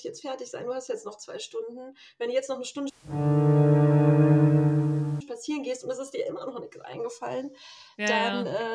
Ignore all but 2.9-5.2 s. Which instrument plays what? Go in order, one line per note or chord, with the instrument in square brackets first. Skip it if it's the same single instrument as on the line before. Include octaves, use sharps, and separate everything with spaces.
[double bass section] D3 D#3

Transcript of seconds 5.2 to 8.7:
spazieren gehst und es ist dir immer noch nichts eingefallen, Ja, dann ja.